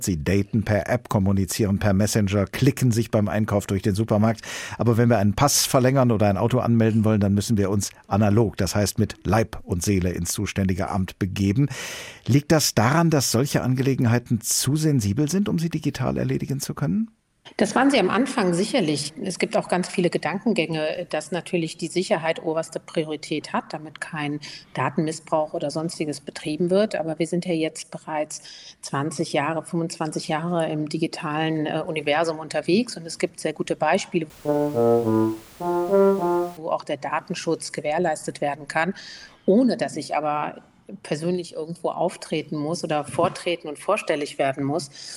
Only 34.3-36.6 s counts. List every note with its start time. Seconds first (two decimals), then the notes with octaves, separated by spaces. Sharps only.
34.45 D3
34.74 A#2
35.03 A2
35.61 F3
35.90 G3
36.19 F3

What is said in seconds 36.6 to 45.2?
wo auch der Datenschutz gewährleistet werden kann, ohne dass ich aber persönlich irgendwo auftreten muss oder vortreten und vorstellig werden muss.